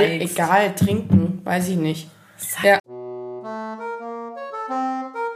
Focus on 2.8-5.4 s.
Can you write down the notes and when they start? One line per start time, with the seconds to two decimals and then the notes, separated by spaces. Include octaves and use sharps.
2.87 B2
3.43 A3
3.79 A#4
4.00 A#3
4.36 C#5
4.52 A4
4.69 C4
5.15 A#4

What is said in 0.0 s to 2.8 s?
will egal trinken. Weiß ich nicht. Sag